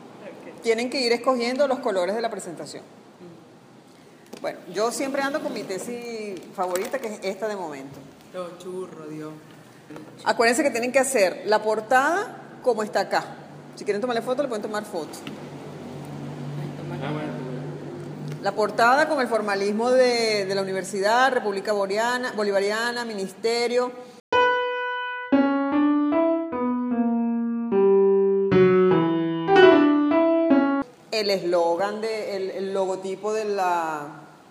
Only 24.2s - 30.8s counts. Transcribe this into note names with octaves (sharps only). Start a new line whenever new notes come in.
B4
C#4
D4
E4
B3
A#3
G3
F#3
E3
G4
F#4
E4
D4
E4
C#4